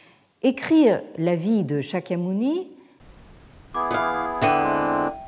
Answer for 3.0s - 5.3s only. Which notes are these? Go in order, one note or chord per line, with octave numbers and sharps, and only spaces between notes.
B3 E4 G#4 D6
E3 F5
E2 D3 E3 E5 G5 D#7
G#3 C4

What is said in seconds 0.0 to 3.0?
Écrire la vie de Shakyamuni